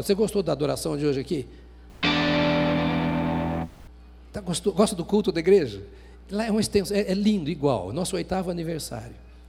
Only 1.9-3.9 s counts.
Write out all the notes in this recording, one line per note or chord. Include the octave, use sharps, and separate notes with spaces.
E2 D4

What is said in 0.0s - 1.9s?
Você gostou da adoração de hoje aqui?